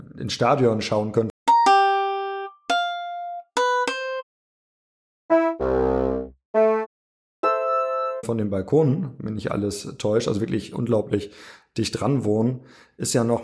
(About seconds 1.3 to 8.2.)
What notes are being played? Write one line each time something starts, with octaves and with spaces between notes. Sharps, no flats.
A#5
G4
F5
B4
C5
E4
C2
A3
A4 C5 E5 E6